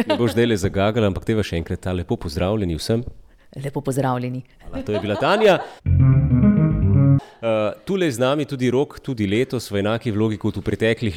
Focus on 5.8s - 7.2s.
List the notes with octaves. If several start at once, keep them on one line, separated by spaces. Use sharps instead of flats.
F1
C3
D2
B2
G#3
D#3
G#1
G2
C#3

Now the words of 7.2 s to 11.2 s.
Uh, tule je z nami tudi rok, tudi letos v enaki vlogi kot v preteklih